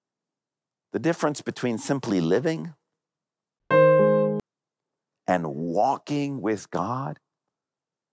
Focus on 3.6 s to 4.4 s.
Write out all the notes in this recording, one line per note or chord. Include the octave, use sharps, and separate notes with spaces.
D#3 C5
G#3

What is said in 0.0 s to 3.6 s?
The difference between simply living